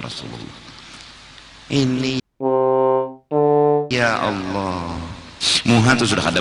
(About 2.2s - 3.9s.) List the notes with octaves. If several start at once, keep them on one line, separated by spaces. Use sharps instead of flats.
C3
D3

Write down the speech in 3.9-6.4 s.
ya Allah. Muha tuh sudah ada